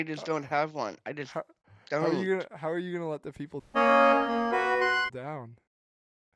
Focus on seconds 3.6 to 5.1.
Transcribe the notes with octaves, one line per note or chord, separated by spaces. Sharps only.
A#3 C#4 C#5 D#5
A#3
F#4 B4
C6 F#6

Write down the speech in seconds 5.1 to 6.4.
down?